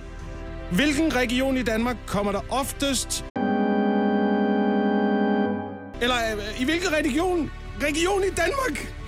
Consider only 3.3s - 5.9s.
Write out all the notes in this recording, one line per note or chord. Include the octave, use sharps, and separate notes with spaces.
G2 G#3 B3 C#4 G5